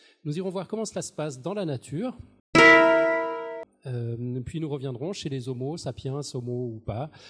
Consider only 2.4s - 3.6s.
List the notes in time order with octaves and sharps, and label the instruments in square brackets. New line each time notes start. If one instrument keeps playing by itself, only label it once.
[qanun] E4 A#4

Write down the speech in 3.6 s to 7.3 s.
Euh, puis nous reviendrons chez les homos, sapiens, homo ou pas,